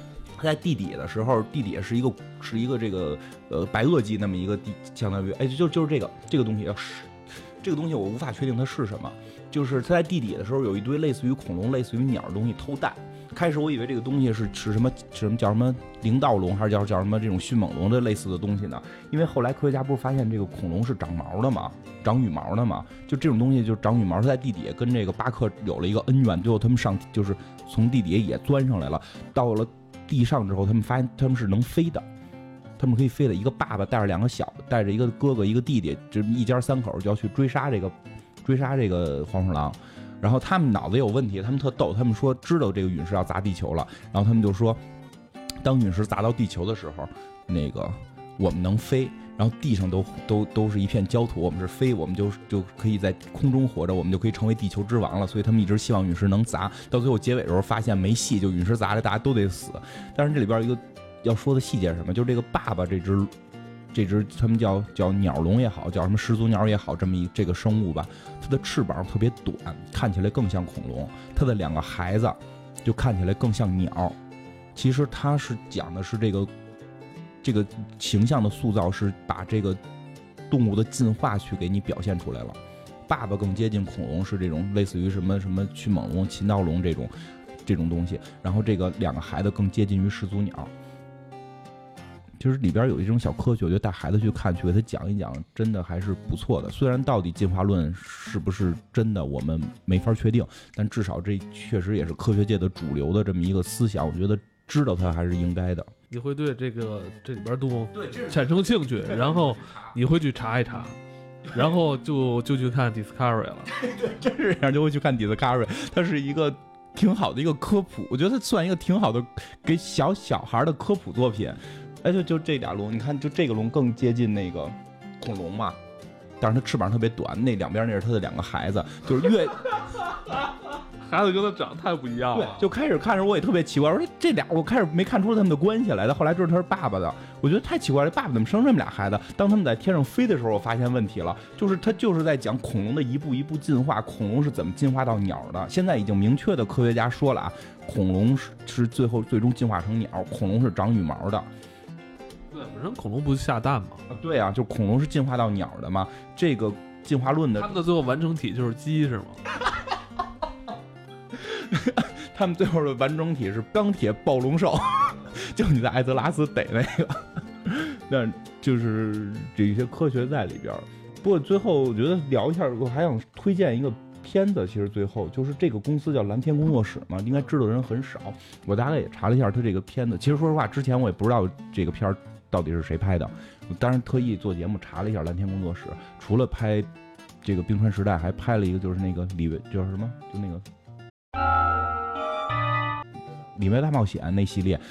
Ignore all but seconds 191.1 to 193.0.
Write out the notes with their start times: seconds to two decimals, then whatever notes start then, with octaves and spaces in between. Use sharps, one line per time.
191.34 E2 C#4 F4 G5 E6 F6
191.69 A#3
192.15 C#4 D#5 D6
192.49 A#2 D4 B5 D6 D#6 A6